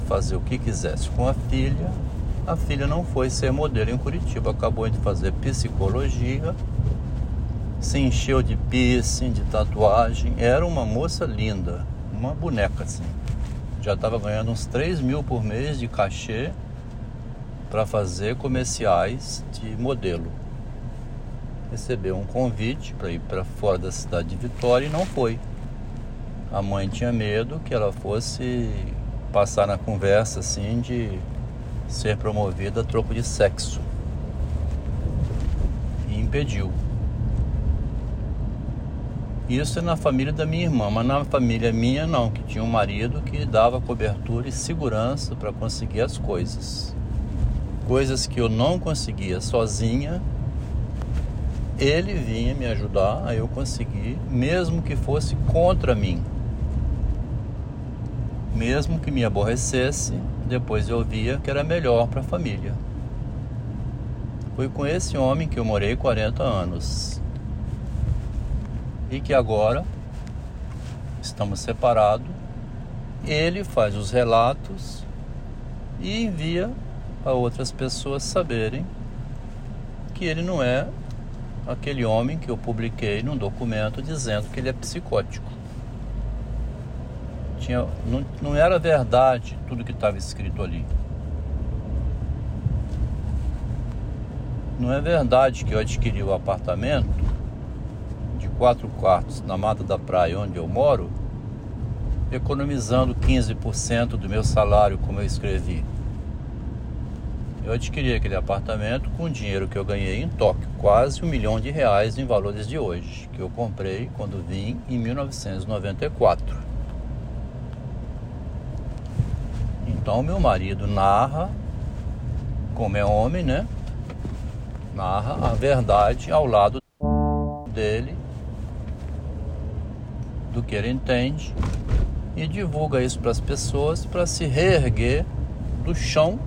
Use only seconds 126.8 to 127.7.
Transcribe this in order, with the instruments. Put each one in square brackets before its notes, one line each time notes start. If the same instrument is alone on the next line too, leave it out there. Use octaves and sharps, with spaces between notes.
[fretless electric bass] D2 A3 [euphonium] D3